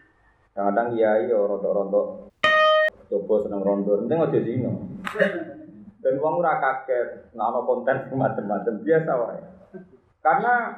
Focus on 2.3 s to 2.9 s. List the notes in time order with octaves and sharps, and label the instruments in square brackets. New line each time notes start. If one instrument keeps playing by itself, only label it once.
[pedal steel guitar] D#5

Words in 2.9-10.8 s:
coba seneng rondo, penting aja zino. Dan uang ora kaget, ono konten macam-macam biasa wae. Karena